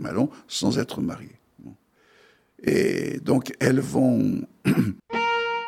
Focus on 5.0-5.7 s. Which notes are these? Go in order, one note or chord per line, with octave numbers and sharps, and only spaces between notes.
A#4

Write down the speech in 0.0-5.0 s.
Malon sans être mariée. Et donc, elles vont...